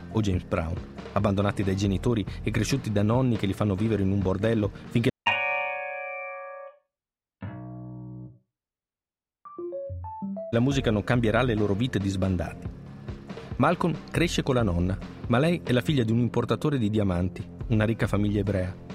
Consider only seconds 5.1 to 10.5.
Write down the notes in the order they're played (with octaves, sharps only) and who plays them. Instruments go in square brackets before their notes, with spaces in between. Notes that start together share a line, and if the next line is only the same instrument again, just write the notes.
[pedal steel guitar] C#5 D5 F#5 G#5 A#5
[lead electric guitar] B1 F#2
[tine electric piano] D6
F4
C#5
F2
A5
G3
E5